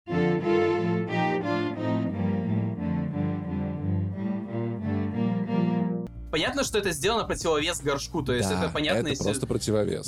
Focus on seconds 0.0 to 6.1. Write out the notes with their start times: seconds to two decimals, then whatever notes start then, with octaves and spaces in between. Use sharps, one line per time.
0.08 F2 D3 F3 F4 A4
0.42 G2 D#3 G3 F4 A4
0.77 A2 F3
1.10 A#2 F3 D#4 G4
1.43 A2 F3 D4 F4
1.77 A2 F3 C4 D#4
2.11 G2 F3 G3 A#3
2.45 A2 G3
2.79 F2 D3 F3 A3
3.13 G2 D3 F3 G3
3.46 F2 D3 G3
3.80 G2 F3
4.14 A2 G3
4.48 A#2 G3
4.81 G2 D3 G3 A3
5.14 A#2 F3 G3 A#3
5.48 A#2 F3 G3 A#3